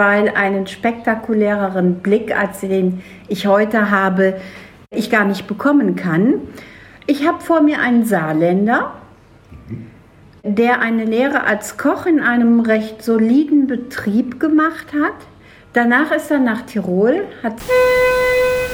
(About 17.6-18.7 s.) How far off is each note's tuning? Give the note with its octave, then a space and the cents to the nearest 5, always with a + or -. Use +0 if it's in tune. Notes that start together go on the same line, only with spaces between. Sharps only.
B4 +35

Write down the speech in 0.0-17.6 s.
weil einen spektakuläreren Blick, als den ich heute habe, ich gar nicht bekommen kann. Ich habe vor mir einen Saarländer, der eine Lehre als Koch in einem recht soliden Betrieb gemacht hat. Danach ist er nach Tirol, hat